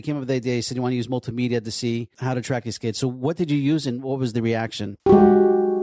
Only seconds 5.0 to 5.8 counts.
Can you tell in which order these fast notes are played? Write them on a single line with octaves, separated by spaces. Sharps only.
G4 F#4 G#3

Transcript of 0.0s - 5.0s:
You came up with the idea. You said you want to use multimedia to see how to track these kids. So what did you use, and what was the reaction?